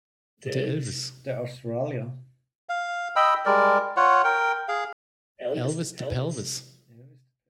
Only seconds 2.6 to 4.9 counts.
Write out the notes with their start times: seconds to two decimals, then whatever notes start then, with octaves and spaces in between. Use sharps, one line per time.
2.69 F5
3.16 D#5 G5 B5 E6
3.46 G3 G#3 A#4 D5
3.97 F4 C#5 F#5
4.24 A#4 G5
4.68 G#4 F5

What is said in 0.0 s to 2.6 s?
Der Elvis. Der Australier.